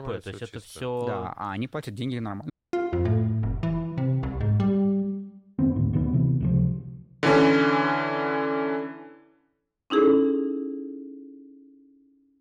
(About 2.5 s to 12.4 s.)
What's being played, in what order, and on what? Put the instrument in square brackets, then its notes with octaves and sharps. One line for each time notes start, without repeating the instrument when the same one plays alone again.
[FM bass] F4
F2
A2
F1
E3
C3
C2
G#2
G3
[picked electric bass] F2 D#3 B3 C4
D2 A2 D#3
D2 B2 D#3 B3
C3 E3
C#2 C3 F3
[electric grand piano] D3 E3 C#4
[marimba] C#4 D#4 E4 G#4 A4